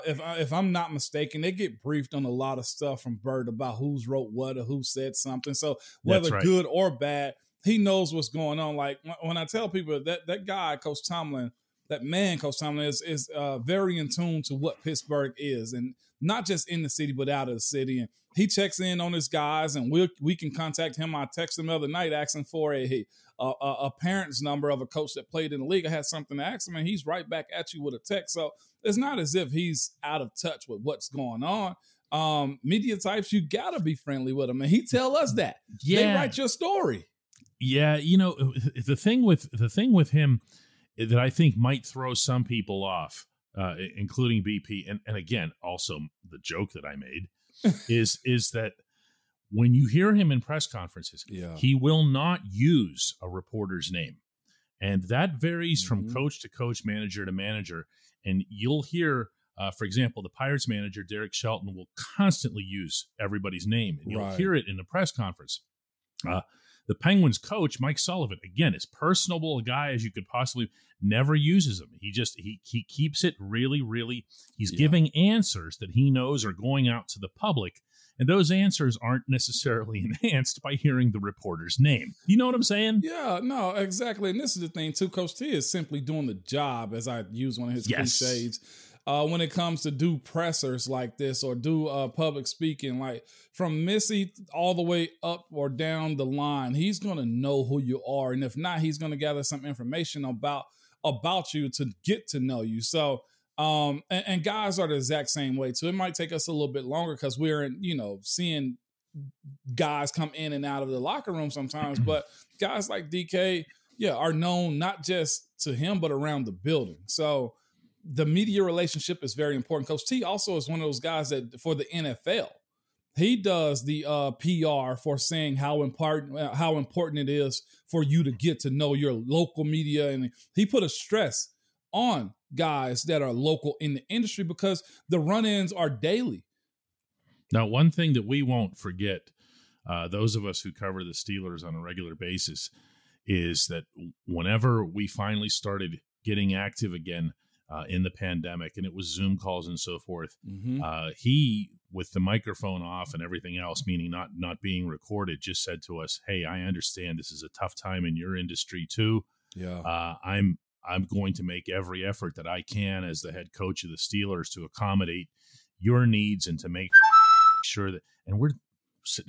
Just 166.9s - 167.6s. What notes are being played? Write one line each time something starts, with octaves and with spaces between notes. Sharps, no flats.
G6
A5
E6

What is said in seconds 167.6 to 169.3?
sure that." And we're sitting